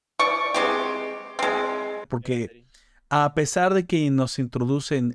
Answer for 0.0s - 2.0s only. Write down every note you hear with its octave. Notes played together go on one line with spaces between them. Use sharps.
D5 C#6
G#3 C4 G4
G#3 C4